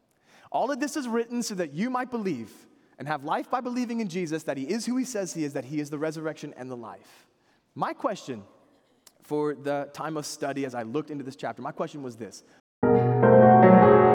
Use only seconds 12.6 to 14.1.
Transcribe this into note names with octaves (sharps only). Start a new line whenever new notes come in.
B2 G#4 A#4
A3 A#4 C5
F#4
F#3
F#4 G#4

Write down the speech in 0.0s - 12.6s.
All of this is written so that you might believe and have life by believing in Jesus, that he is who he says he is, that he is the resurrection and the life. My question for the time of study as I looked into this chapter, my question was this